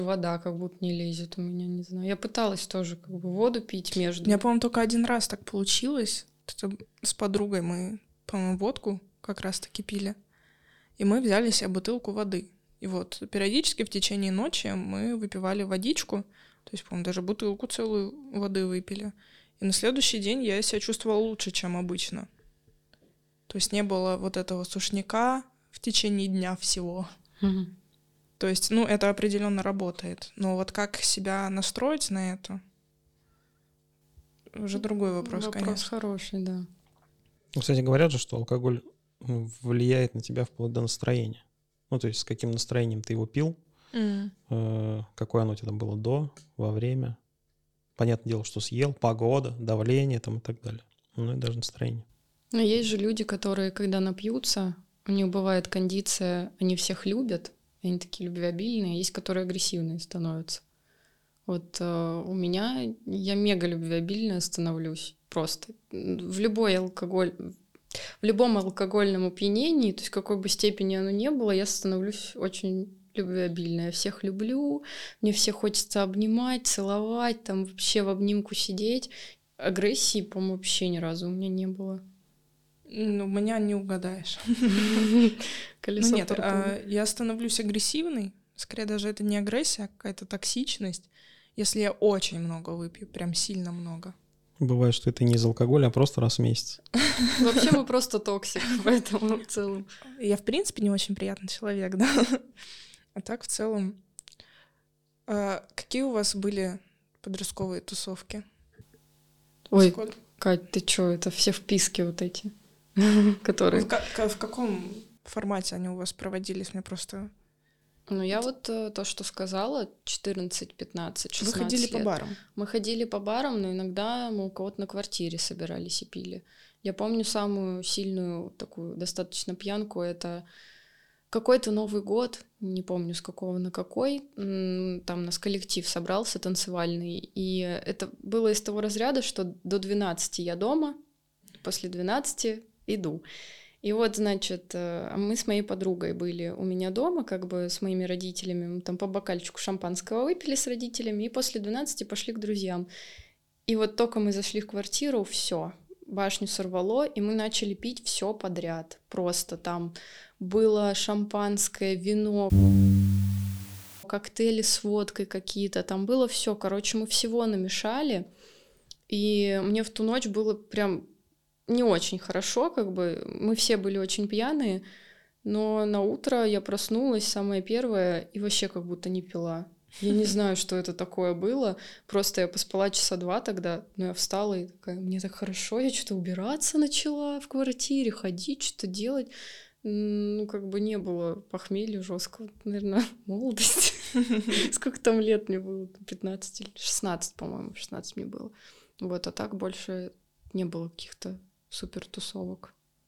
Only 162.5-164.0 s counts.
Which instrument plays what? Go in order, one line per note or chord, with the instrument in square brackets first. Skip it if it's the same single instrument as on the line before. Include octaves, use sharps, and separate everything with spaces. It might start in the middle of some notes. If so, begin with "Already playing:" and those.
[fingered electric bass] G2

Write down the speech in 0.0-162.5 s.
вода как будто не лезет у меня, не знаю. Я пыталась тоже как бы воду пить У между. меня, по-моему, только один раз так получилось. Это с подругой мы, по-моему, водку как раз-таки пили. И мы взяли себе бутылку воды. И вот периодически в течение ночи мы выпивали водичку. То есть, по-моему, даже бутылку целую воды выпили. И на следующий день я себя чувствовала лучше, чем обычно. То есть не было вот этого сушняка в течение дня всего. Мгм. То есть, ну, это определенно работает. Но вот как себя настроить на это, уже другой вопрос, Вопрос конечно. хороший, да. Ну, Кстати, говорят же, что алкоголь влияет на тебя вплоть до настроения. Ну, то есть, с каким настроением ты его пил, М. э, какое оно у тебя там было до, во время. Понятное дело, что съел, погода, давление там и так далее. Ну и даже настроение. Но есть же люди, которые, когда напьются, у них бывает кондиция, они всех любят, они такие любвеобильные, есть, которые агрессивные становятся. Вот э, у меня я мега любвеобильная становлюсь просто. В любой алкоголь, в любом алкогольном опьянении, то есть какой бы степени оно ни было, я становлюсь очень любвеобильная. Я всех люблю, мне всех хочется обнимать, целовать, там вообще в обнимку сидеть. Агрессии, по-моему, вообще ни разу у меня не было. Ну, меня не угадаешь. Колесо Ну нет, а, я становлюсь агрессивной. Скорее даже это не агрессия, а какая-то токсичность. Если я очень много выпью, прям сильно много. Бывает, что это не из алкоголя, а просто раз в месяц. Вообще мы просто toxic, поэтому в целом. Я, в принципе, не очень приятный человек, да. А так, в целом... а, Какие у вас были подростковые тусовки? Ой, Сколько- Кать, ты чё, это все вписки вот эти, которые... В, ка- ка- в каком формате они у вас проводились? Мне просто... Ну, я вот э, то, что сказала, 14, 15, 16 Вы ходили по лет. барам? Мы ходили по барам, но иногда мы у кого-то на квартире собирались и пили. Я помню самую сильную такую достаточно пьянку, это какой-то Новый год, не помню с какого на какой, там нас коллектив собрался танцевальный, и это было из того разряда, что до 12 я дома, после 12 иду. И вот, значит, э, мы с моей подругой были у меня дома, как бы с моими родителями, мы там по бокальчику шампанского выпили с родителями, и после 12 пошли к друзьям. И вот только мы зашли в квартиру, все, башню сорвало, и мы начали пить все подряд. Просто там было шампанское, вино,